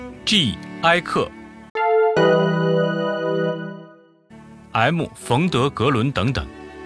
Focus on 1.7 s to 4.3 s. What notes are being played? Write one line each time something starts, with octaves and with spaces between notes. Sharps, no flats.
A4 F5
E3 G3 B4 D#5 F#6